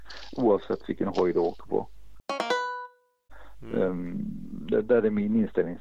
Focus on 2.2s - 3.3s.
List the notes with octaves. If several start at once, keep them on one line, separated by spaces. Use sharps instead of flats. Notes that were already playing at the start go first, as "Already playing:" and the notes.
C#4
A#3
B4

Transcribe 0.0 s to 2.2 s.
Oavsett vilken hoj du åker på.